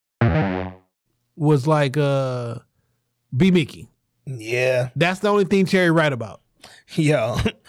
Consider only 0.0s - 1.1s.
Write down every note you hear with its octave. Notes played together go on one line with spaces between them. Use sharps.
A#2
E2
D#3
G2
F#2